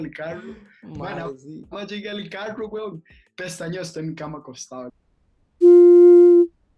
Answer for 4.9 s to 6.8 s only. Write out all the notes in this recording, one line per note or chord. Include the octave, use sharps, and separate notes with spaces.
F4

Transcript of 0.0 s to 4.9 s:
del carro. Bueno, Ma, sí. más llegué al carro, weón, pestaño, estoy en mi cama acostado.